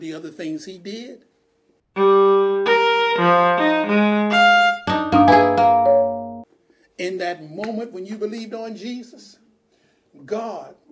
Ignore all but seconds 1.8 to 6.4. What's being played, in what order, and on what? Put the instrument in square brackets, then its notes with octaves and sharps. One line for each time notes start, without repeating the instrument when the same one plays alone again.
[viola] G3
A#4
F3
D#4
G#3
F5
[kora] D4 D#4
[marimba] G2 D4 D#6 [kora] A#3
[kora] E4 G#4 [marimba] B4 G#5
[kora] A#3
[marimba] C#5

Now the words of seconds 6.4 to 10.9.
In that moment when you believed on Jesus, God,